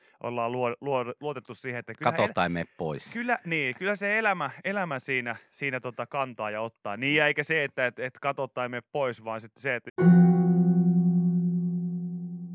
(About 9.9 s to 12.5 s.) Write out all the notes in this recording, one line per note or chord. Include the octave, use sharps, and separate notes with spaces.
F3 F#3 C4 F4 F#4